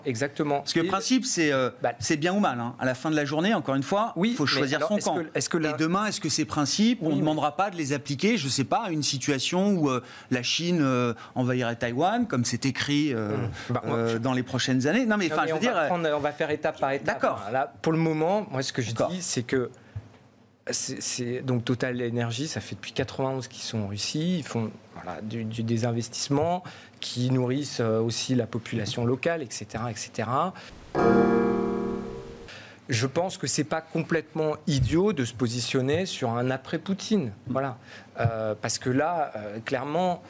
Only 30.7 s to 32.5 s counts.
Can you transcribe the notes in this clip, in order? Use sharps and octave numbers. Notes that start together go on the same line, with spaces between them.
C2 A#2